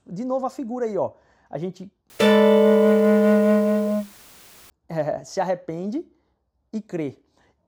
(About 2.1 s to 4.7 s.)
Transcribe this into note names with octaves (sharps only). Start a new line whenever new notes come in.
G#3 A4 B4 D5